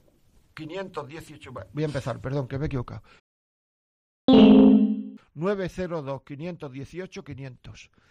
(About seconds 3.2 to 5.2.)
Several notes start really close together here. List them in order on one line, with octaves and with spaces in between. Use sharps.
C4 A3 G#3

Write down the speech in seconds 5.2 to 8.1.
902 518 500.